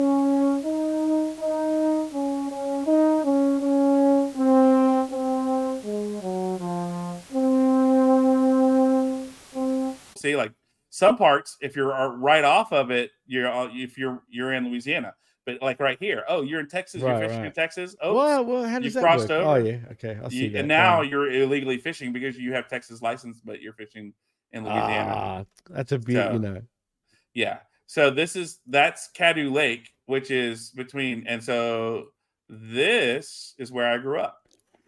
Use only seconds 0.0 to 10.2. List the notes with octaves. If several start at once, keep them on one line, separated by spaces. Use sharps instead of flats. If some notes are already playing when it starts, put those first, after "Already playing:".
Already playing: C#4
D#4
D#4
C#4
C#4
D#4
C#4
C#4
C4
C4
G#3
F#3
F3
C4
C4